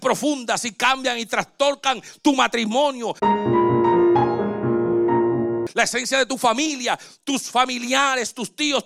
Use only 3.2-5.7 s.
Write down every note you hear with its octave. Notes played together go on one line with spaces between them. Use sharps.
G#3 A#5
A#2
B5
A#2
A#5
F3
A#2 G#5
G#3
A#2
F3
A#2 A#5
A#2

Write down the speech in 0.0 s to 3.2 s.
profundas y cambian y trastorcan tu matrimonio,